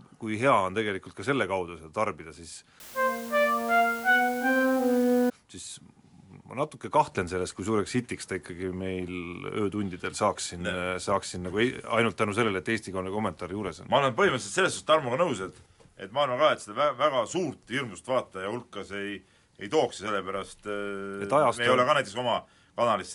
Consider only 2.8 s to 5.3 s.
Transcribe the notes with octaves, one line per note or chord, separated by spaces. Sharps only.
A#3 C5
D5
F5
B3 F#5
C4 G5
B3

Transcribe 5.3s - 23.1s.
siis ma natuke kahtlen selles, kui suureks hitiks ta ikkagi meil öötundidel saaksin, saaksin nagu ei, ainult tänu sellele, et Eesti Kaane kommentaari juures on. ma olen põhimõtteliselt selles suhtes Tarmoga nõus, et et ma arvan ka, et seda vä-, väga suurt hirmust vaataja hulka see ei, ei tooks ja sellepärast äh, et ajast me ei ole ka näiteks oma äh, kanalis